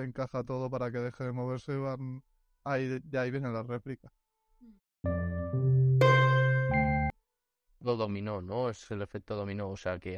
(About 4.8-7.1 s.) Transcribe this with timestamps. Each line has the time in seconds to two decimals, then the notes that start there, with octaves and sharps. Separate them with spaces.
5.04 F2 D5
5.53 C3
6.01 C5
6.69 D2 G5 C7